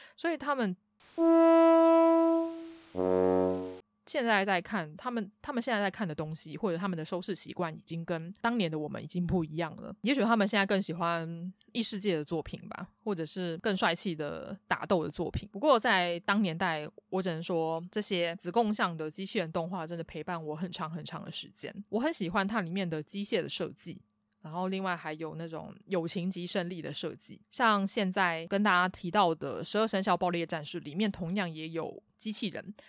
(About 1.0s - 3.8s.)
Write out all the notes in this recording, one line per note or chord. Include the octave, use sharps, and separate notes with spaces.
E4
F#2